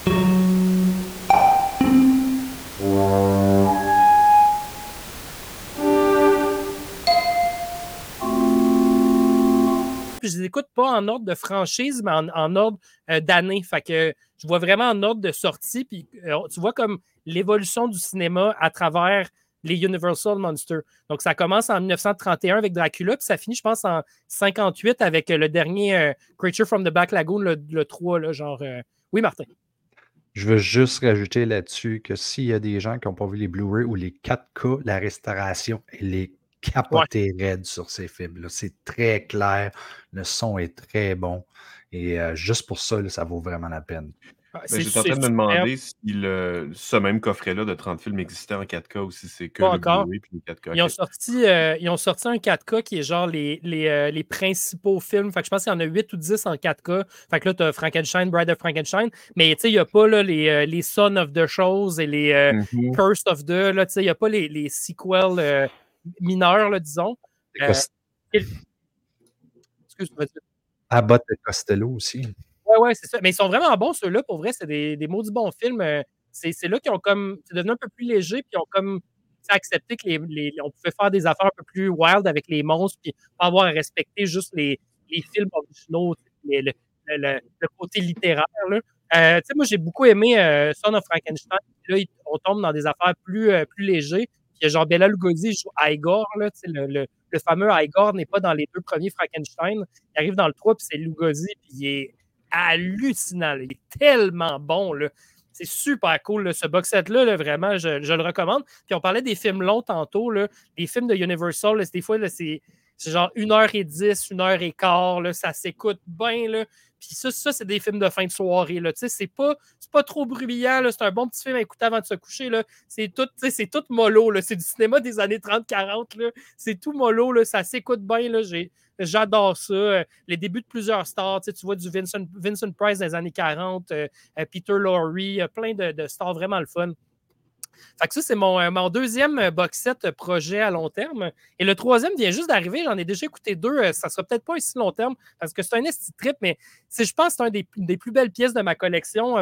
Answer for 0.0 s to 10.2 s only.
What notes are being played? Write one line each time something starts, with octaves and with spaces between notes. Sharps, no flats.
F#3
G5
C4
G2
G#5
D4 G4
F5
A3 C4 F4 F#4